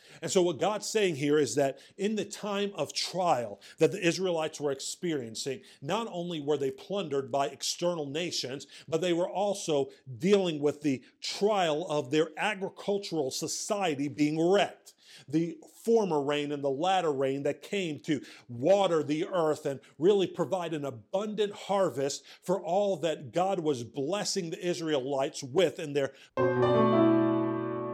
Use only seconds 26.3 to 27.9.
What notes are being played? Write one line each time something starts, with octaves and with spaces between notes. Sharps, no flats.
B2 C5
B2
D5
A3
E4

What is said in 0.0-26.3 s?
And so, what God's saying here is that in the time of trial that the Israelites were experiencing, not only were they plundered by external nations, but they were also dealing with the trial of their agricultural society being wrecked the former rain and the latter rain that came to water the earth and really provide an abundant harvest for all that God was blessing the Israelites with in their